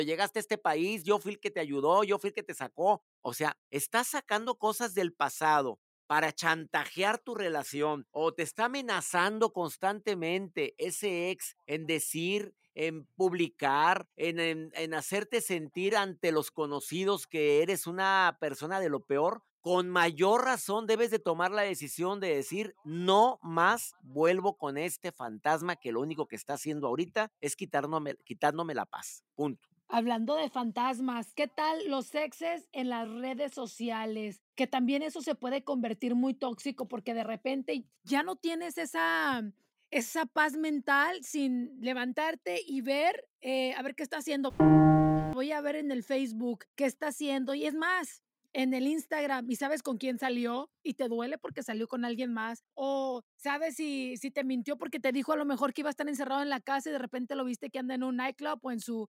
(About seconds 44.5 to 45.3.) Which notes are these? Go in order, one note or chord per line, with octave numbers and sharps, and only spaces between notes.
D#3